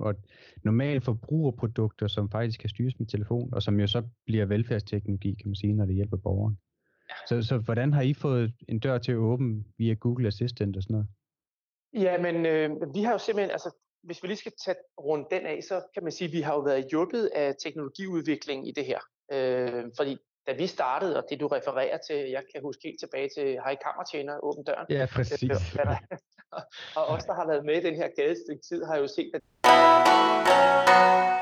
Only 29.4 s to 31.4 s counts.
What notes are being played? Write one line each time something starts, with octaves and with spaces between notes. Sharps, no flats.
B2 B3 E4
E3 A3 F#4
B2 F#3 C#4
F#3 B3 F#4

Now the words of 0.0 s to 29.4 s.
og normale forbrugerprodukter, som faktisk kan styres med telefon, og som jo så bliver velfærdsteknologi, kan man sige, når det hjælper borgeren. Ja. Så, så hvordan har I fået en dør til at åbne via Google Assistant og sådan noget? Ja, men øh, vi har jo simpelthen, altså hvis vi lige skal tage rundt den af, så kan man sige, at vi har jo været hjulpet af teknologiudvikling i det her. Øh, fordi da vi startede, og det du refererer til, jeg kan huske helt tilbage til Hej Kammertjener, Åben Døren. Ja, præcis. og os, der har været med i den her gadestykke tid, har jo set, at